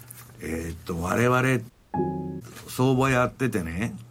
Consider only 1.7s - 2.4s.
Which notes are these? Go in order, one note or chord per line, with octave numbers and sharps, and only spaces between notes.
F2 D#3 F#3 G#5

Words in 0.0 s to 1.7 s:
えー、っと、我々